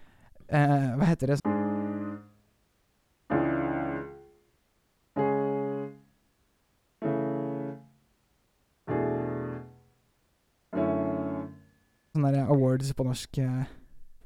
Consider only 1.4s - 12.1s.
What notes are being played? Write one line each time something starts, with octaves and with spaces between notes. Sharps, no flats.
G#2 G#3 D4 G#4
C#2 C#3 E3 G#3 D4
C#3 G#3 C#4 G#4
C#3 E3 A3
E2 B2 A3 D4 G#4
F#2 D3 A3 C#4 E4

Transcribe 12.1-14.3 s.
Sånne der awards på norsk?